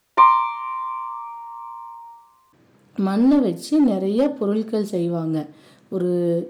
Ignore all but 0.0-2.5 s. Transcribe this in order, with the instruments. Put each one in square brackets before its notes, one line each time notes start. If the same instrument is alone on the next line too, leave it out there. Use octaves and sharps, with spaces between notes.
[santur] A#5 C6 D6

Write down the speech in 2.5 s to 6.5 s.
மண்ணை வச்சு நிறைய பொருட்கள் செய்வாங்க. ஒரு